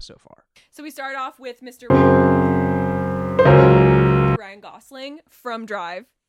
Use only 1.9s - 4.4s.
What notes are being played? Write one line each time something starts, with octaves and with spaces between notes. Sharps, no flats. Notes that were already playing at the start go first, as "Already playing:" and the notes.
Already playing: F#2 C#3 F#3 C4 C5
C5
C#2 C#3 F#3 C#4 A#4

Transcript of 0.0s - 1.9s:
so far So we start off with Mr.